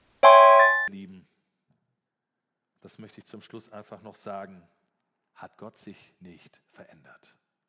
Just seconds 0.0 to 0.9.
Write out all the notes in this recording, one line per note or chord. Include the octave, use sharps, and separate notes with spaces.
C#5 E5 G5 G#5 C6 C#6
A6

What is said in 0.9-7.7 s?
Lieben, das möchte ich zum Schluss einfach noch sagen, hat Gott sich nicht verändert.